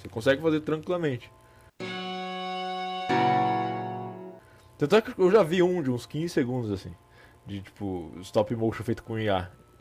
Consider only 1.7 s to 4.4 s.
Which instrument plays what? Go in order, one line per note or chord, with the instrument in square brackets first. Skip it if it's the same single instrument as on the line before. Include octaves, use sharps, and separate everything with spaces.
[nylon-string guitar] F#3 [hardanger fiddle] C#5 F#5
[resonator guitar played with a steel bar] A#2 C#3 F#4 [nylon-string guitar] F#3 E4 B4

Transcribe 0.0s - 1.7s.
Você consegue fazer tranquilamente.